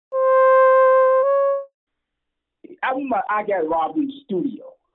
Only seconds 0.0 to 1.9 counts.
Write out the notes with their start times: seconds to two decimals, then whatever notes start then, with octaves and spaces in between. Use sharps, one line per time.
0.14 C5
1.23 C#5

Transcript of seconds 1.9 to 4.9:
I remember I got robbed in the studio